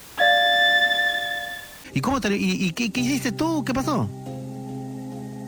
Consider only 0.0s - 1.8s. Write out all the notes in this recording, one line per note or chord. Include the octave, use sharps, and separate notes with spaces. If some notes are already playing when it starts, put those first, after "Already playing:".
D5 F5 G#6 A6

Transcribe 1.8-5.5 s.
¿Y cómo te, y, qué, qué hiciste tú? ¿Qué pasó?